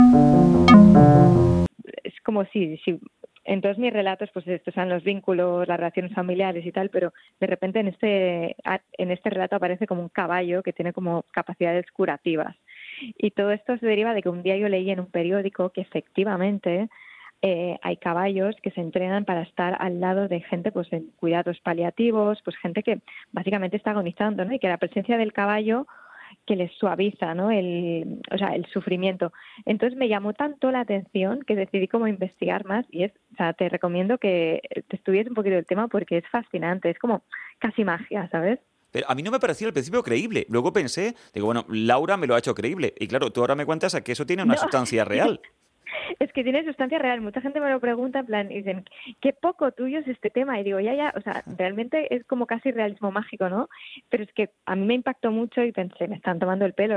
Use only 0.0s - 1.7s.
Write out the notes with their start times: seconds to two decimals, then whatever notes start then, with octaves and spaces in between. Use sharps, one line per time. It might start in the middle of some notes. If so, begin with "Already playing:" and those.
Already playing: B3
0.13 D3
0.33 F3
0.54 F2
0.68 B3
0.74 F2 G#3
0.95 D3
1.01 C3
1.15 F3
1.28 B2
1.35 F2